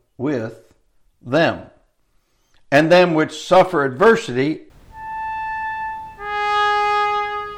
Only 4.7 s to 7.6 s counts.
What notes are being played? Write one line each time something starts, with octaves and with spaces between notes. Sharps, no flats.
A5
G#4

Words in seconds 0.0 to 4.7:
with them, and them which suffer adversity